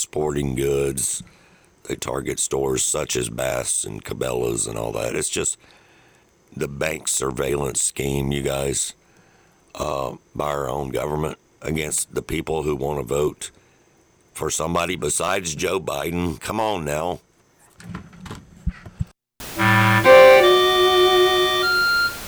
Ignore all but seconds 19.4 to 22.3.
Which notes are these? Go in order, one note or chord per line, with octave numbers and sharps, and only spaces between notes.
A2 G3
G4 C5 D5 F#5 G5
F#4 D#5 D6
F6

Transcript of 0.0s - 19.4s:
Sporting Goods. They target stores such as Bass and Cabela's and all that. It's just the bank surveillance scheme, you guys, uh, by our own government against the people who want to vote for somebody besides Joe Biden. Come on now.